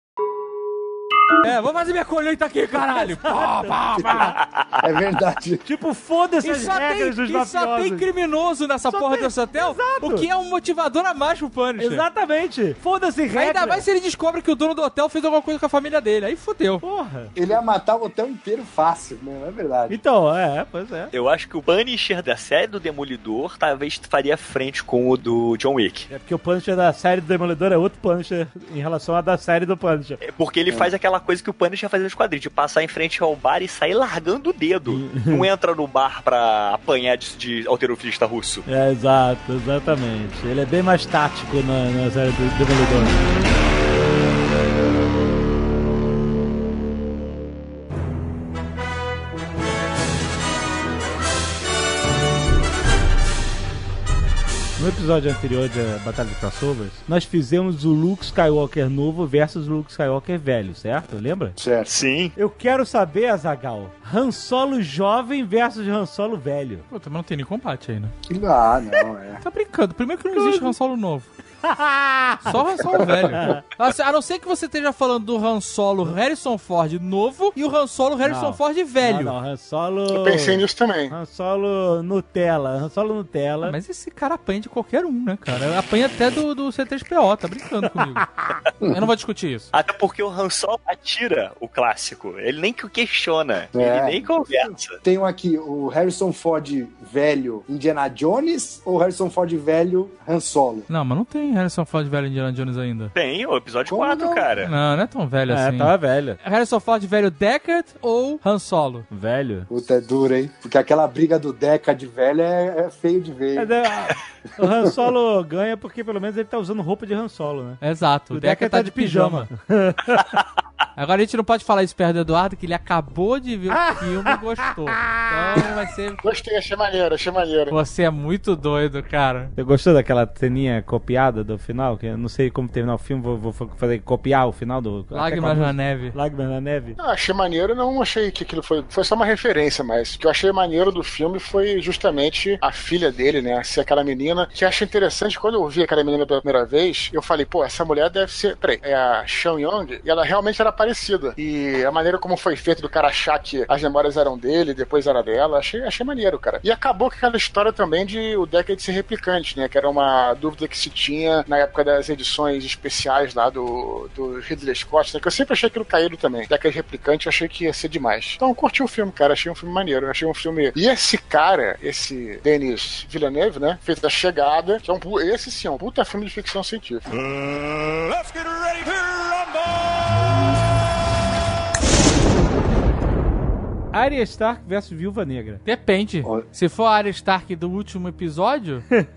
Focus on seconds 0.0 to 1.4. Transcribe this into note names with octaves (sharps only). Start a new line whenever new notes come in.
G#4 B5
D6 D#6 C7 E7 F#7
D#4 E4 E5 D#6 F6 F#6